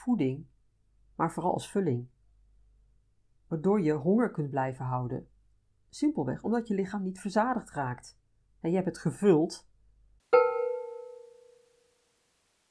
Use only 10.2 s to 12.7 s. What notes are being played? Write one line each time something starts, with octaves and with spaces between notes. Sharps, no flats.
A#4 B4 G5 A5